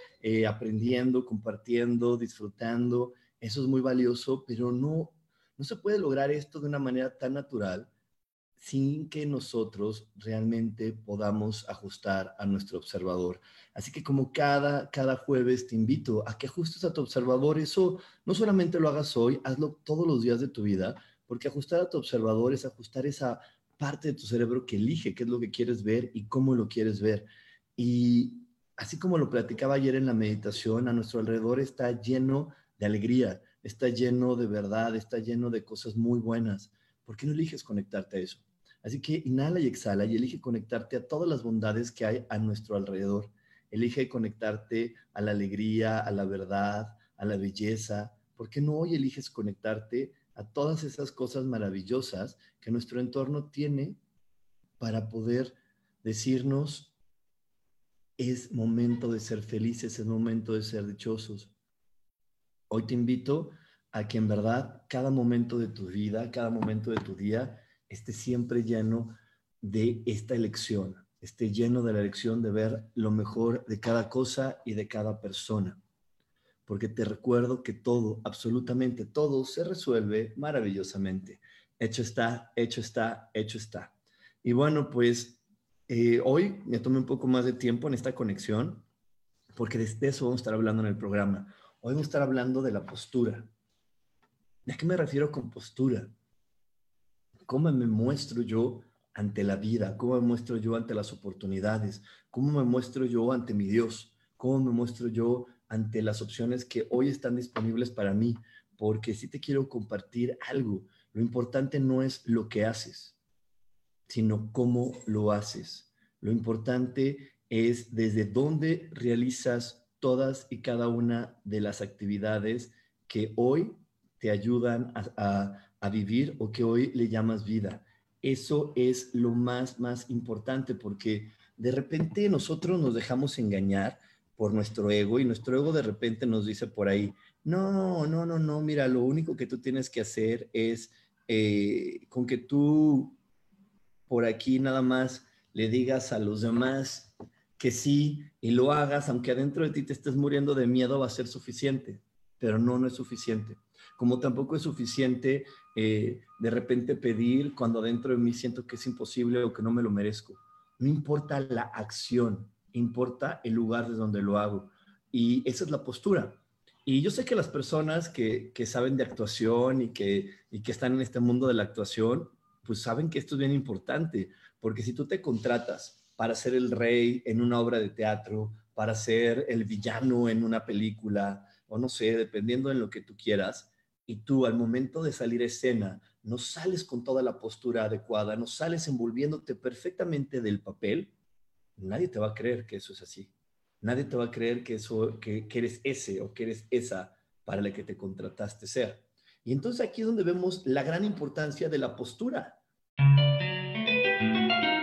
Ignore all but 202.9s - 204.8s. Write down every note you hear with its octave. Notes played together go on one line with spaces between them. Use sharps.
C#3
D5
F#3
A3
B4
G4
A2
F#4
F5
D#4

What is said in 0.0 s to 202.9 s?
eh, aprendiendo, compartiendo, disfrutando. Eso es muy valioso, pero no no se puede lograr esto de una manera tan natural sin que nosotros realmente podamos ajustar a nuestro observador. Así que como cada, cada jueves te invito a que ajustes a tu observador. Eso no solamente lo hagas hoy, hazlo todos los días de tu vida, porque ajustar a tu observador es ajustar esa parte de tu cerebro que elige qué es lo que quieres ver y cómo lo quieres ver. Y así como lo platicaba ayer en la meditación, a nuestro alrededor está lleno de alegría, está lleno de verdad, está lleno de cosas muy buenas. ¿Por qué no eliges conectarte a eso? Así que inhala y exhala y elige conectarte a todas las bondades que hay a nuestro alrededor. Elige conectarte a la alegría, a la verdad, a la belleza. ¿Por qué no hoy eliges conectarte a todas esas cosas maravillosas que nuestro entorno tiene para poder decirnos, es momento de ser felices, es momento de ser dichosos? Hoy te invito a que en verdad cada momento de tu vida, cada momento de tu día esté siempre lleno de esta elección, esté lleno de la elección de ver lo mejor de cada cosa y de cada persona. Porque te recuerdo que todo, absolutamente todo, se resuelve maravillosamente. Hecho está, hecho está, hecho está. Y bueno, pues eh, hoy me tomé un poco más de tiempo en esta conexión, porque de eso vamos a estar hablando en el programa. Hoy vamos a estar hablando de la postura. ¿A qué me refiero con postura? ¿Cómo me muestro yo ante la vida? ¿Cómo me muestro yo ante las oportunidades? ¿Cómo me muestro yo ante mi Dios? ¿Cómo me muestro yo ante las opciones que hoy están disponibles para mí? Porque si te quiero compartir algo, lo importante no es lo que haces, sino cómo lo haces. Lo importante es desde dónde realizas todas y cada una de las actividades que hoy te ayudan a, vivir o que hoy le llamas vida. Eso es lo más, más importante porque de repente nosotros nos dejamos engañar por nuestro ego y nuestro ego de repente nos dice por ahí, no, no, no, no, mira, lo único que tú tienes que hacer es eh, con que tú por aquí nada más le digas a los demás que sí y lo hagas, aunque adentro de ti te estés muriendo de miedo, va a ser suficiente, pero no, no es suficiente. Como tampoco es suficiente eh, de repente pedir cuando adentro de mí siento que es imposible o que no me lo merezco. No importa la acción, importa el lugar desde donde lo hago. Y esa es la postura. Y yo sé que las personas que, que saben de actuación y que, y que están en este mundo de la actuación, pues saben que esto es bien importante, porque si tú te contratas para ser el rey en una obra de teatro, para ser el villano en una película, o no sé, dependiendo en lo que tú quieras, y tú al momento de salir a escena no sales con toda la postura adecuada, no sales envolviéndote perfectamente del papel, nadie te va a creer que eso es así. Nadie te va a creer que, eso, que, eres ese o que eres esa para la que te contrataste ser. Y entonces aquí es donde vemos la gran importancia de la postura.